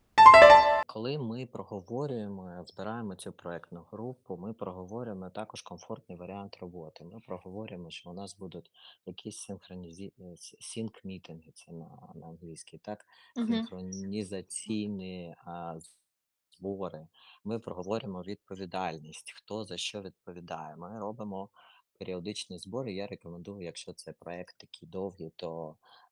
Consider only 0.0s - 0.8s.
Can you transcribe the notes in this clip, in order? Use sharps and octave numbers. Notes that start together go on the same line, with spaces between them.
A5
C6
E5
D5
A5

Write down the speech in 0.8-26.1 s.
Коли ми проговорюємо, збираємо цю проектну групу, ми проговорюємо також комфортний варіант роботи. Ми проговорюємо, що у нас будуть якісь синхронізі... синк-мітинги, це на, на англійській, так, синхронізаційні а, збори. Ми проговорюємо відповідальність, хто за що відповідає. Ми робимо періодичні збори. Я рекомендую, якщо це проект такий довгий, то